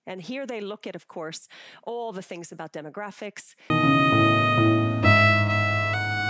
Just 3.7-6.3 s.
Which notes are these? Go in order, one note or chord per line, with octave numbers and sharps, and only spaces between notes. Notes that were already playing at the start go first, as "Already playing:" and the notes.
Already playing: B2 D#3 E3 D#5
C#3
A2
A2
G#2 E5
E5
F#5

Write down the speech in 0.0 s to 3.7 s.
And here they look at, of course, all the things about demographics.